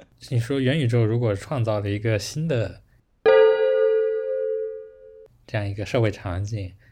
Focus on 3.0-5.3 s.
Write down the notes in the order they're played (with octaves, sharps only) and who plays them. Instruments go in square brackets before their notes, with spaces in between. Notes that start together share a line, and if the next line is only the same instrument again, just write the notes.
[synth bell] A4 C5